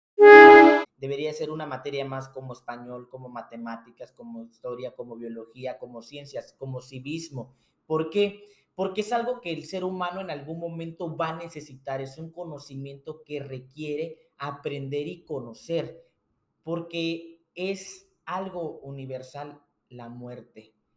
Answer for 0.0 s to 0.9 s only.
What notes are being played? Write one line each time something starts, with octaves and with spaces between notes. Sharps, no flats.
D4 E4 G#4